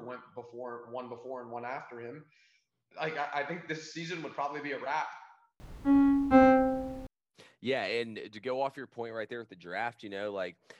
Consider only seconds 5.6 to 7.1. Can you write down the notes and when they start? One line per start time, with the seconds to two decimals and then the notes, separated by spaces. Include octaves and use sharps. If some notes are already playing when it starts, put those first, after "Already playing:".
5.85 C#4
6.31 C4